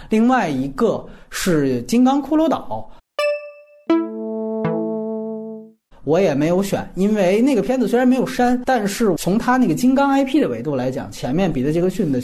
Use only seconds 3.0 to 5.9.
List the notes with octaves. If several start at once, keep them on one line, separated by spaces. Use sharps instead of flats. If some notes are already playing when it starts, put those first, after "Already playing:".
D5 E7
A3 E4
E3